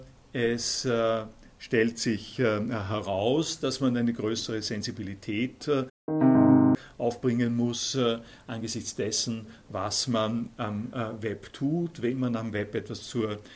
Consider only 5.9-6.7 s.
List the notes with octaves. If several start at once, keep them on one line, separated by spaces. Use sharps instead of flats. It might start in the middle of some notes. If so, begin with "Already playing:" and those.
D#3
C3
G#2
C3